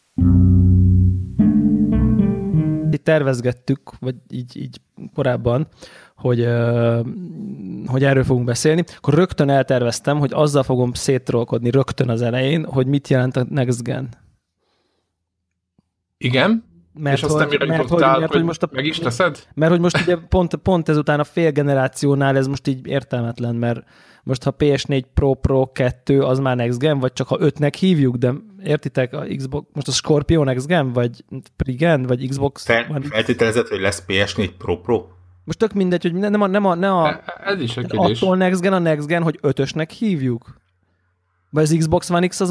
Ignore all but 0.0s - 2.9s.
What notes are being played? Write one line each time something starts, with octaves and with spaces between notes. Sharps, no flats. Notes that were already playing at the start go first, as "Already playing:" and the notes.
B1 F#2 C4
G1 G#3 A3 D4
B1 A3
G3
D#3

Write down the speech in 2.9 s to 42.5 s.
így tervezgettük, vagy így, így korábban, hogy, hogy erről fogunk beszélni, akkor rögtön elterveztem, hogy azzal fogom széttrolkodni rögtön az elején, hogy mit jelent a Next Gen. Igen? Mert és aztán mire mert, hogy, mert, hogy most a, meg is teszed? Mert hogy most ugye pont, pont ezután a fél generációnál ez most így értelmetlen, mert most ha PS4 Pro Pro 2 az már Next Gen, vagy csak ha 5-nek hívjuk, de értitek, a Xbox, most a Scorpio Next Gen, vagy Prigen, vagy Xbox Fel, One. feltételezett, hogy lesz PS4 Pro Pro? Most tök mindegy, hogy ne, nem a, nem a, ne a E- Ez is egy kérdés. attól Next Gen a Next Gen, hogy 5-ösnek hívjuk. Vagy az Xbox One X az